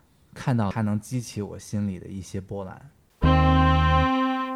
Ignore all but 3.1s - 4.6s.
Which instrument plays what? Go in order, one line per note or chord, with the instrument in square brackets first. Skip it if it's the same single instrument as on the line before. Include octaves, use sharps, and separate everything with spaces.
[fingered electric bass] D#2 [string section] C4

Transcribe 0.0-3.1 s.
看到它能激起我心里的一些波澜，